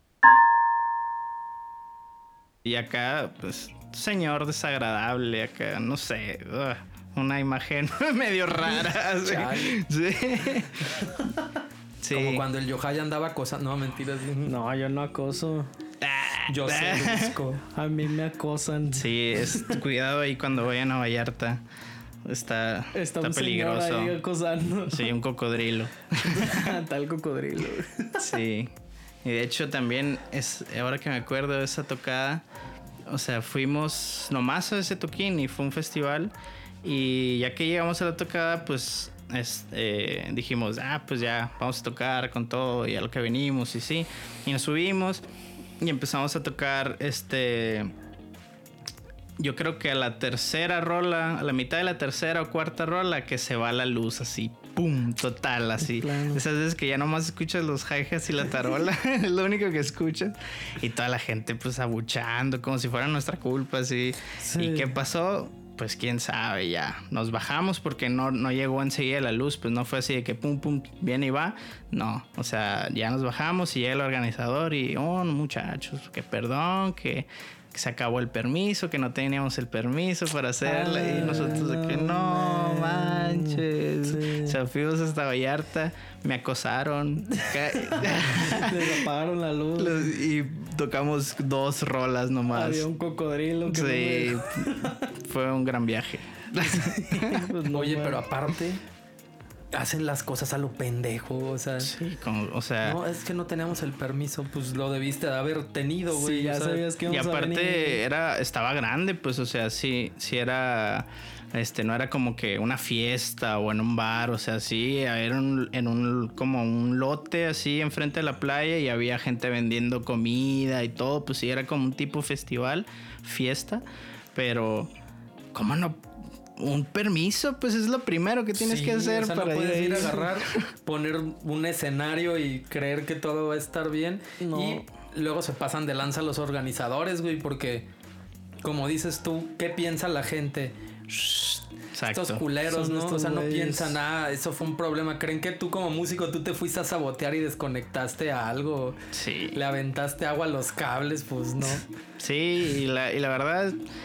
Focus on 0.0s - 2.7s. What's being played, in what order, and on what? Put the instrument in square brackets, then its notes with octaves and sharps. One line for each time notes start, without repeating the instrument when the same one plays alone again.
[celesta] A#5 C6 G#6 A6